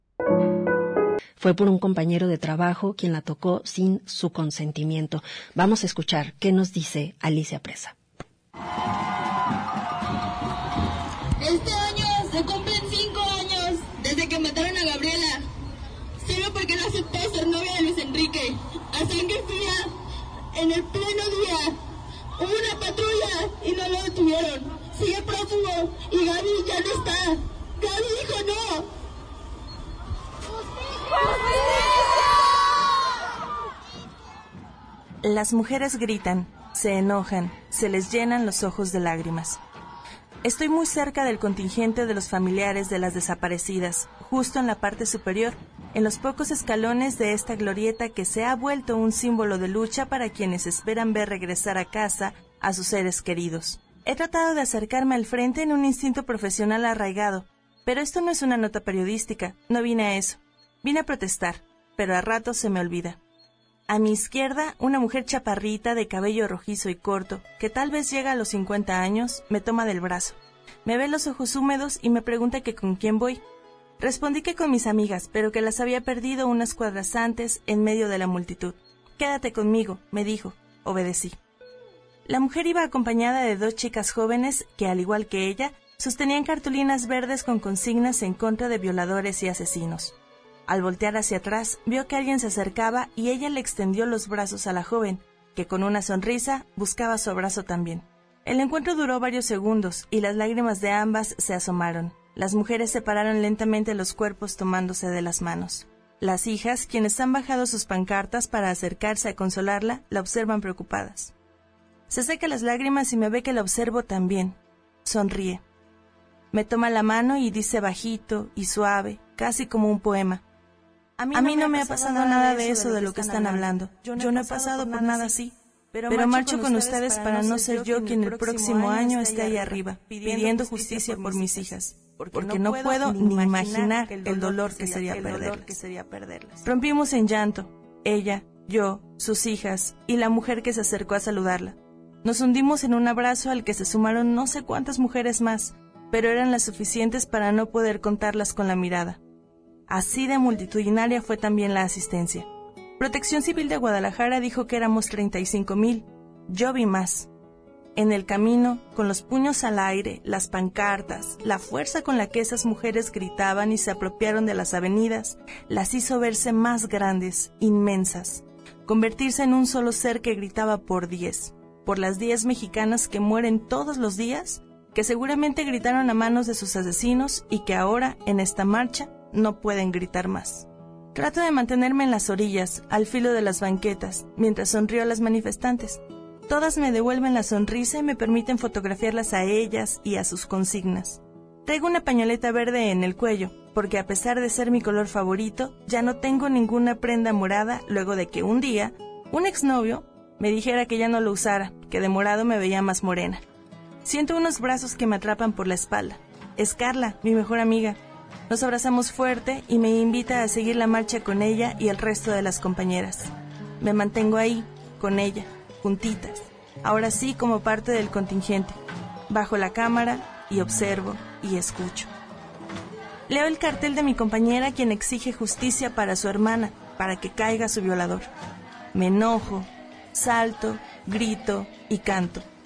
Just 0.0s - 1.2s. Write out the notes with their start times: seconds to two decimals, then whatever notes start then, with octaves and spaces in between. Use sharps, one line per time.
0.20 B4
0.26 G#2 F3 C#5
0.67 B4
0.96 G#4